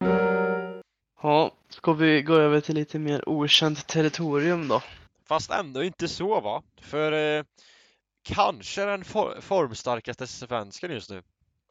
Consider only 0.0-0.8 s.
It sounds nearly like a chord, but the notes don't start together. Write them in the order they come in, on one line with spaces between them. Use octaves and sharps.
F#3 A#4 G3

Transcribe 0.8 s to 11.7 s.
Ja, ska vi gå över till lite mer okänt territorium då? Fast ändå inte så va? För eh, kanske den for formstarkaste svensken just nu.